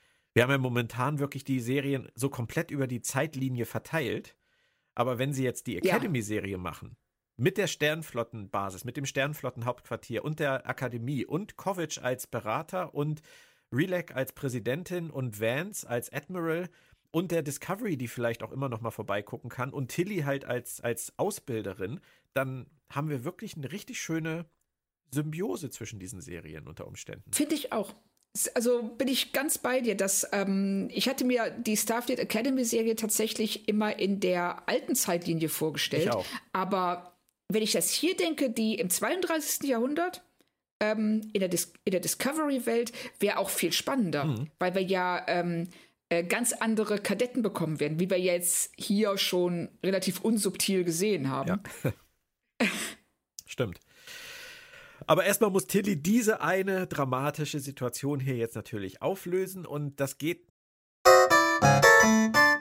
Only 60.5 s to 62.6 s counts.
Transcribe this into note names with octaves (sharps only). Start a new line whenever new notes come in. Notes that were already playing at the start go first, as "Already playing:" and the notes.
F#4 C5 D#5 E5
E4 D5
G#2 C#3 G#5
A4 A#4 C#5 E5 A5
A3 B5
D4 A5 C6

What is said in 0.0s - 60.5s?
Wir haben ja momentan wirklich die Serien so komplett über die Zeitlinie verteilt. Aber wenn sie jetzt die Academy-Serie ja. machen, mit der Sternflottenbasis, mit dem Sternflottenhauptquartier und der Akademie und Kovic als Berater und Relek als Präsidentin und Vance als Admiral, und der Discovery, die vielleicht auch immer noch mal vorbeigucken kann und Tilly halt als, als Ausbilderin, dann haben wir wirklich eine richtig schöne Symbiose zwischen diesen Serien unter Umständen. Finde ich auch. Also bin ich ganz bei dir, dass ähm, ich hatte mir die Starfleet Academy Serie tatsächlich immer in der alten Zeitlinie vorgestellt. Ich auch. Aber wenn ich das hier denke, die im 32. Jahrhundert ähm, in, der in der Discovery-Welt wäre auch viel spannender, mhm. weil wir ja ähm, äh, ganz andere Kadetten bekommen werden, wie wir jetzt hier schon relativ unsubtil gesehen haben. Ja. Stimmt. Aber erstmal muss Tilly diese eine dramatische Situation hier jetzt natürlich auflösen und das geht